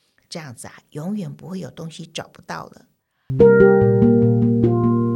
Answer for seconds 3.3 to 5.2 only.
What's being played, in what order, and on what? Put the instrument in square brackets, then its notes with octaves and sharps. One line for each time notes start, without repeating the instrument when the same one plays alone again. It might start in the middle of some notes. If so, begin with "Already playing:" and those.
Already playing: [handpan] C3
G3 A#4
G3 G4
A#2
A#3
A#2
A#3
A#2 F4
A#3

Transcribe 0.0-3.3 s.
这样子啊，永远不会有东西找不到了。